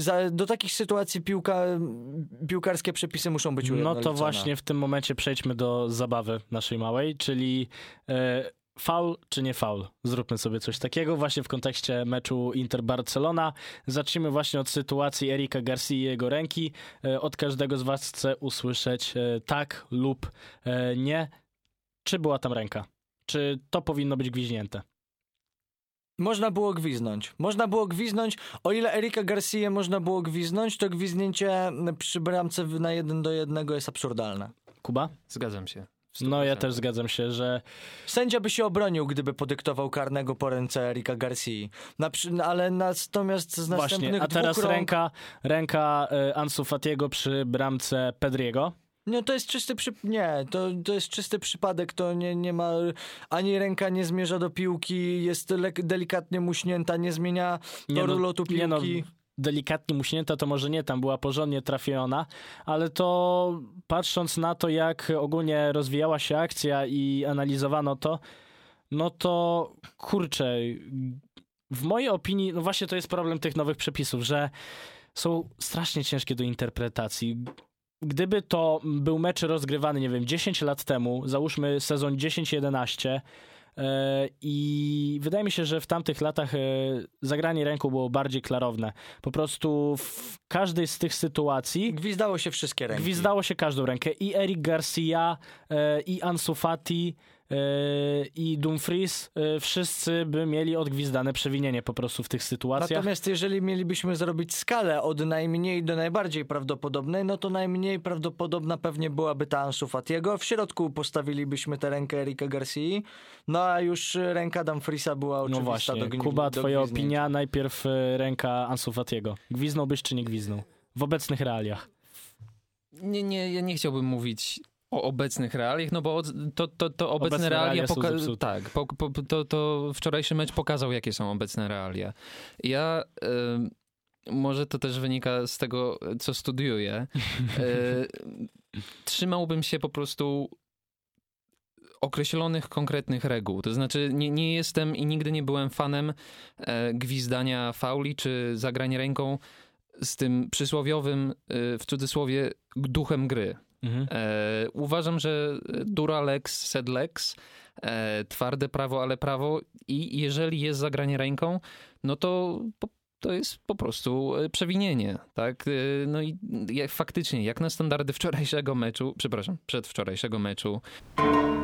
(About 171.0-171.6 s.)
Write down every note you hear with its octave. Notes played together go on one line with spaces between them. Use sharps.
D#2 D3 A3 C6
A#5